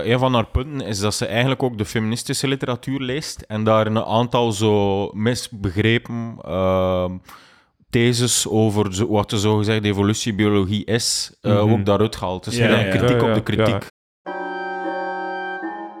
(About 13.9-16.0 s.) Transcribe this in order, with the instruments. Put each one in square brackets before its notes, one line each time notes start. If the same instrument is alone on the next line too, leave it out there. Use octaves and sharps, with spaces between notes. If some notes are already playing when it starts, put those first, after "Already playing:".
[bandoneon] F#3 G5 [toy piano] D4 F4 D5
[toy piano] E4 C#5 D5
[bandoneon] G#3 [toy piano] E4 D#5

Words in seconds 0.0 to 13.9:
een van haar punten is dat ze eigenlijk ook de feministische literatuur leest en daar een aantal zo misbegrepen ehm, theses over zo, wat de zogezegde evolutiebiologie is, eh, Mhm. ook daaruit gehaalt. Dus Ja, ja, kritiek Ja, op de kritiek.